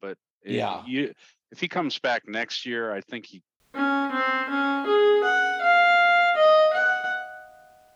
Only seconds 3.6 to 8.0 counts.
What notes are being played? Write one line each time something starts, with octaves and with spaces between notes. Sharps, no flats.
C#4
C4
C#4
G#4
F#5
F5
D#5
F#5